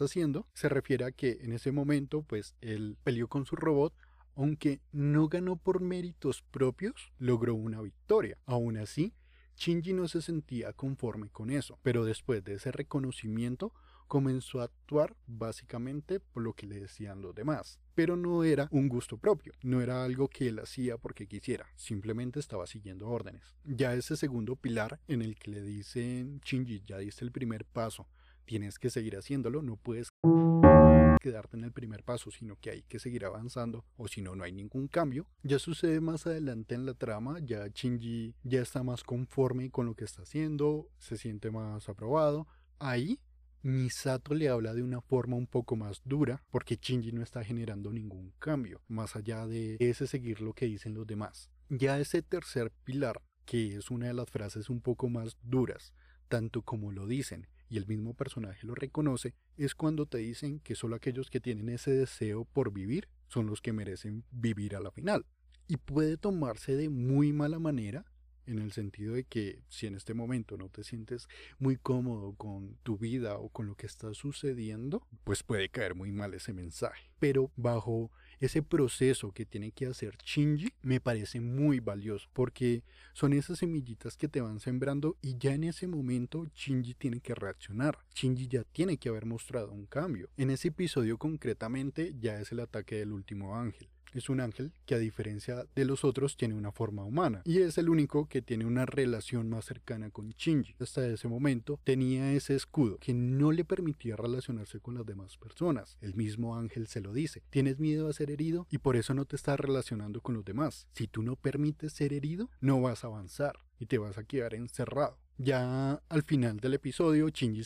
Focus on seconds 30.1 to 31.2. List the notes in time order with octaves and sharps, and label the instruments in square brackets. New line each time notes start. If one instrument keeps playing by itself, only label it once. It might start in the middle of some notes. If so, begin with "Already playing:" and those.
[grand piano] E3
D#2